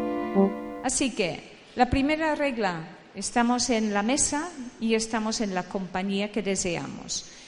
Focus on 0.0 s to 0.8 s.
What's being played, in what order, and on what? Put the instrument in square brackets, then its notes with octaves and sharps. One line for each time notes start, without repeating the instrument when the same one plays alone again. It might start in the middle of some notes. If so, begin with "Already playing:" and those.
Already playing: [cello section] A3 D4 F4 B4
[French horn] G3